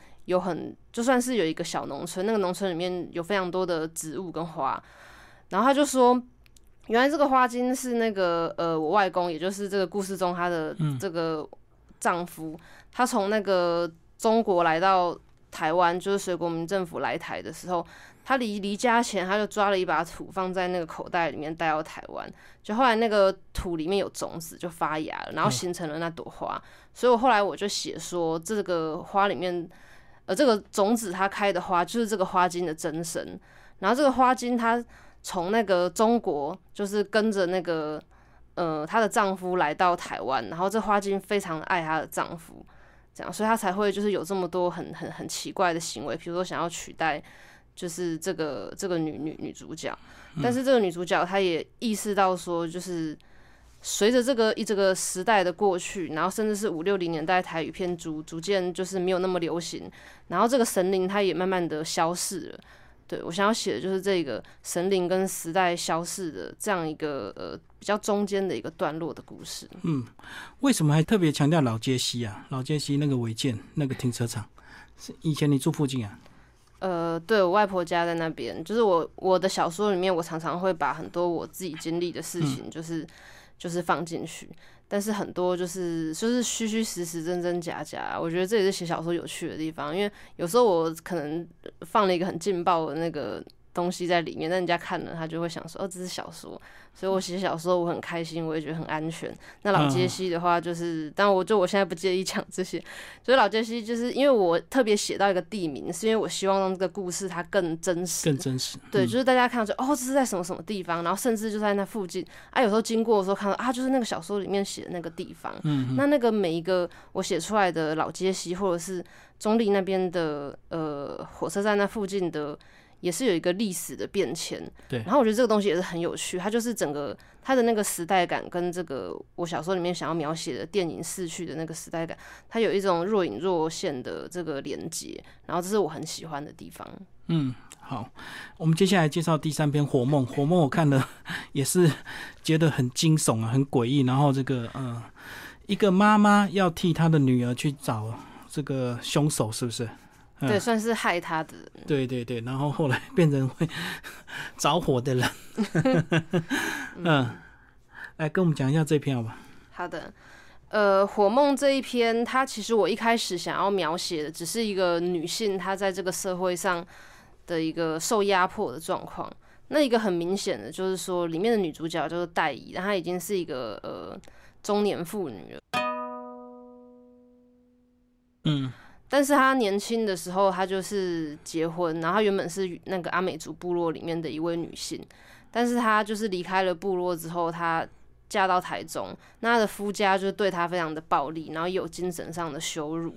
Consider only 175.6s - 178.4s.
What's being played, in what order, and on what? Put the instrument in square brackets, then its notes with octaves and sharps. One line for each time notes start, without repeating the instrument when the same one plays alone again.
[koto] B3 D#5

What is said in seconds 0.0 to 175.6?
有很就算是有一个小农村，那个农村里面有非常多的植物跟花。然后他就说，原来这个花精是那个呃，我外公，也就是这个故事中他的这个丈夫，他从那个中国来到台湾，就是随国民政府来台的时候，他离离家前，他就抓了一把土放在那个口袋里面带到台湾，就后来那个土里面有种子就发芽了，然后形成了那朵花。所以我后来我就写说，这个花里面，呃，这个种子它开的花就是这个花精的真身，然后这个花精它。从那个中国，就是跟着那个呃她的丈夫来到台湾，然后这花精非常爱她的丈夫，这样，所以她才会就是有这么多很很很奇怪的行为，比如说想要取代就是这个这个女女女主角，但是这个女主角她也意识到说，就是随着这个一这个时代的过去，然后甚至是五六零年代台语片逐逐渐就是没有那么流行，然后这个神灵它也慢慢的消逝了。对我想要写的就是这个神灵跟时代消逝的这样一个呃比较中间的一个段落的故事。嗯，为什么还特别强调老街西啊？老街西那个违建那个停车场，是以前你住附近啊？呃，对我外婆家在那边，就是我我的小说里面，我常常会把很多我自己经历的事情，就是就是放进去，但是很多就是就是虚虚实实、真真假假。我觉得这也是写小说有趣的地方，因为有时候我可能放了一个很劲爆的那个。东西在里面，但人家看了，他就会想说：“哦，这是小说。”所以我写小说，我很开心，我也觉得很安全。那老杰西的话，就是，但我就我现在不介意讲这些。所以老杰西就是因为我特别写到一个地名，是因为我希望让这个故事它更真实，更真实。对，就是大家看到说：“哦，这是在什么什么地方？”然后甚至就在那附近啊，有时候经过的时候看到啊，就是那个小说里面写的那个地方。嗯，那那个每一个我写出来的老杰西，或者是中立那边的呃火车站那附近的。也是有一个历史的变迁，对。然后我觉得这个东西也是很有趣，它就是整个它的那个时代感跟这个我小说里面想要描写的电影逝去的那个时代感，它有一种若隐若现的这个连接，然后这是我很喜欢的地方。嗯，好，我们接下来介绍第三篇《火梦》。《火梦》我看了也是觉得很惊悚啊，很诡异。然后这个嗯，一个妈妈要替她的女儿去找这个凶手，是不是？对，算是害他的。对对对，然后后来变成会着火的人。嗯，来跟我们讲一下这篇好吧？好的，呃，《火梦》这一篇，它其实我一开始想要描写的，只是一个女性她在这个社会上的一个受压迫的状况。那一个很明显的就是说，里面的女主角就是戴怡，她已经是一个呃中年妇女了。